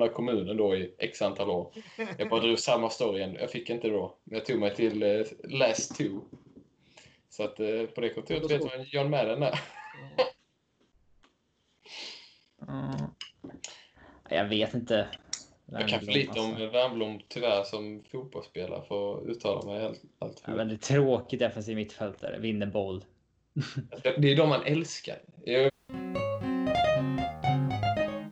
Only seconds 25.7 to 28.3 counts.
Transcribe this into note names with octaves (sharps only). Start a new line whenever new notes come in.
F#3 C4
G#2 C#5
F#3 C4
D#2 D#5
F5
D#5
C#3 F#3 C4
D#2 F5
C#3 F#3 C4 F#5
G#2 F#5
F5
D#3 G#3 D#4 D#5
C#5